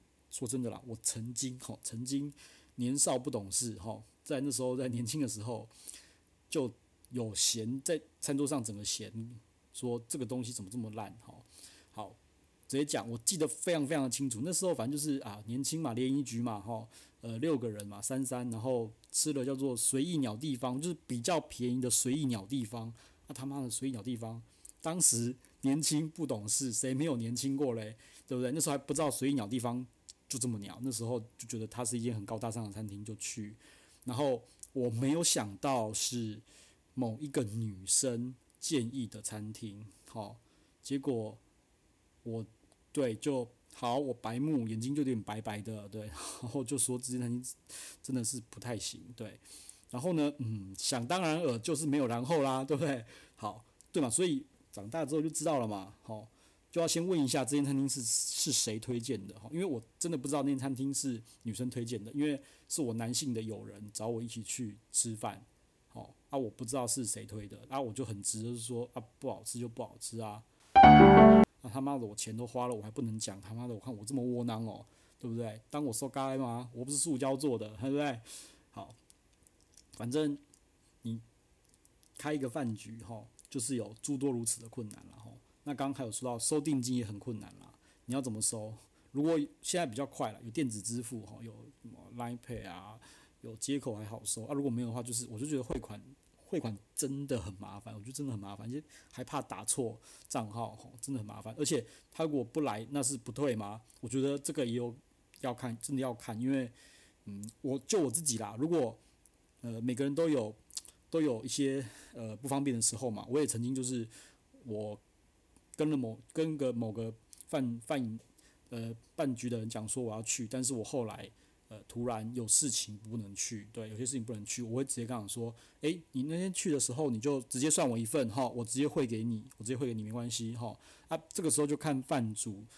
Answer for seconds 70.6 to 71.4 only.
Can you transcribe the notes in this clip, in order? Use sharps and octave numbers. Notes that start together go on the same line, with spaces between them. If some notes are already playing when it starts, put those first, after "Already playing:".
G5
D2 F#5
G3
A3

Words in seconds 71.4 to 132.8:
啊他妈的我钱都花了，我还不能讲，他妈的我看我这么窝囊哦，对不对？当我说该吗？我不是塑胶做的，对不对？好，反正。你开一个饭局哈，就是有诸多如此的困难了哈。那刚刚还有说到收定金也很困难啦，你要怎么收？如果现在比较快了，有电子支付哈，有 什么 Line Pay 啊，有接口还好收啊。如果没有的话，就是我就觉得汇款汇款真的很麻烦，我觉得真的很麻烦，就还怕打错账号哈，真的很麻烦。而且他如果不来，那是不退吗？我觉得这个也有要看，真的要看，因为嗯，我就我自己啦，如果呃每个人都有。都有一些呃不方便的时候嘛，我也曾经就是我跟了某跟个某个饭饭呃饭局的人讲说我要去，但是我后来呃突然有事情不能去，对，有些事情不能去，我会直接跟他说，诶，你那天去的时候你就直接算我一份哈，我直接汇给你，我直接汇给你没关系哈，啊这个时候就看饭主